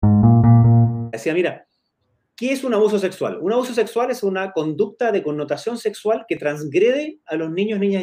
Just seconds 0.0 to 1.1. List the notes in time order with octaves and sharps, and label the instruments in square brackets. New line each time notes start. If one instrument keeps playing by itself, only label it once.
[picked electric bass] G#2
A#2
A#2
A#2